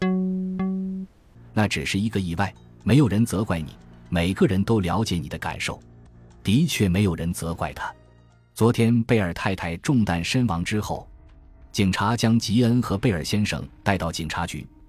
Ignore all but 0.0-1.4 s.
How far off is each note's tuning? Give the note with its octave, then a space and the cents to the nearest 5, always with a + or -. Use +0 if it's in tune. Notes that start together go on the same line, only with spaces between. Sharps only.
F#3 +10
F#3 +40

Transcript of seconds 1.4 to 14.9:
那只是一个意外，没有人责怪你。每个人都了解你的感受，的确没有人责怪他。昨天贝尔太太中弹身亡之后，警察将吉恩和贝尔先生带到警察局，